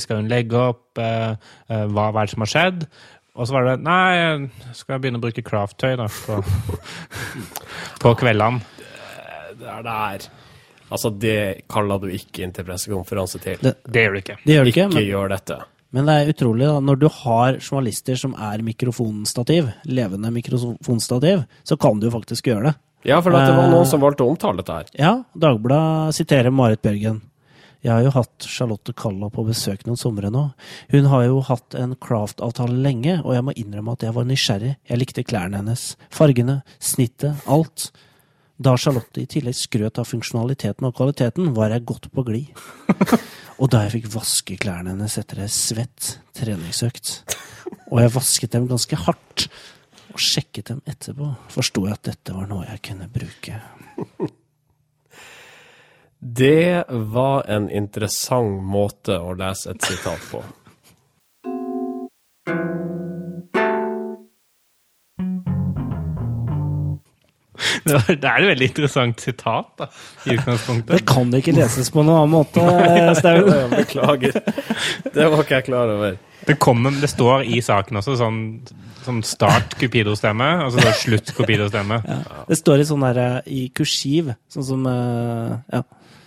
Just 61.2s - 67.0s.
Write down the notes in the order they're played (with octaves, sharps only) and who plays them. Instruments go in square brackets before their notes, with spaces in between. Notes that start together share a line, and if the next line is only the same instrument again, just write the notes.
[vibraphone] B3 C4 F#4 G#4 F5 F#5
[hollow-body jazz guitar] F#2 E3 F3
A3 F#4 G4 A4 E5 A5
[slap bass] F#3
F#2 C#3 F3
F#1 A#3 C4
E2 D#3
E1 A#2
F#2 D3 D4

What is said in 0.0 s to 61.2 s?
Skal hun legge opp? Eh, eh, hva, hva er det som har skjedd? Og så var det Nei, skal jeg begynne å bruke craft-tøy da, på, på kveldene. Det er der. Altså, det kaller du ikke inn til pressekonferanse til. Det- Det gjør du ikke. Det gjør du ikke ikke, men gjør dette. Men det er utrolig, da. Når du har journalister som er mikrofonstativ, levende mikrofonstativ, så kan du jo faktisk gjøre det. Ja, for det var Eh. noen som valgte å omtale dette her. Ja, Dagbladet siterer Marit Bjørgen. Jeg har jo hatt Charlotte Kalla på besøk noen somre nå. Hun har jo hatt en craft-avtale lenge, og jeg må innrømme at jeg var nysgjerrig. Jeg likte klærne hennes. Fargene, snittet, alt. Da Charlotte i tillegg skrøt av funksjonaliteten og kvaliteten, var jeg godt på glid. Og da jeg fikk vaske klærne hennes etter ei svett treningsøkt, og jeg vasket dem ganske hardt, og sjekket dem etterpå, forsto jeg at dette var noe jeg kunne bruke. Det var en interessant måte å lese et sitat på.